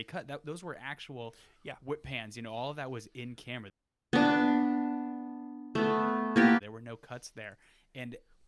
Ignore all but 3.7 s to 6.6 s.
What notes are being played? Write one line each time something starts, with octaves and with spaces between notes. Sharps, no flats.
B3 D4
A3 B3
A#3 B3 G4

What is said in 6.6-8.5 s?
There were no cuts there, and